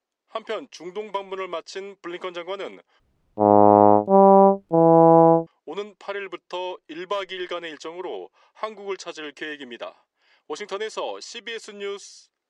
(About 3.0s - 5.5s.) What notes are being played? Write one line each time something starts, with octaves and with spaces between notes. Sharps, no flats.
G#2
G3
E3